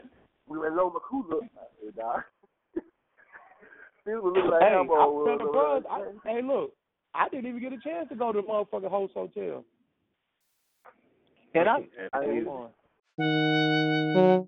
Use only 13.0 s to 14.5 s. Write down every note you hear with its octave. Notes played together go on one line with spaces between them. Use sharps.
D#3 F#5
F#3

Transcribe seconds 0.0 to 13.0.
We went low Makuza. I said, nah. Fifth was looking like hey, Hambo I was tell the over brothers. I, hey, look, I didn't even get a chance to go to the motherfucking host hotel. And I, I Come didn't, on.